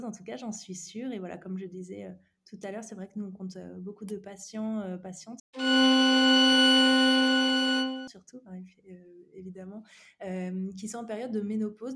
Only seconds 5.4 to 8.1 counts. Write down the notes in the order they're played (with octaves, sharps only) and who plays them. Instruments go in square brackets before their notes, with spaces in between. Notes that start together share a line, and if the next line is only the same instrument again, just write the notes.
[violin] C4 F#6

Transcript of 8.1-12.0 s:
surtout, hein, euh, évidemment, qui sont en période de ménopause.